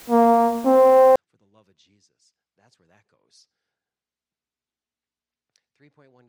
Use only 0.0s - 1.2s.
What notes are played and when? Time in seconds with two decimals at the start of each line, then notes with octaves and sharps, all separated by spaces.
0.10 A#3
0.66 C4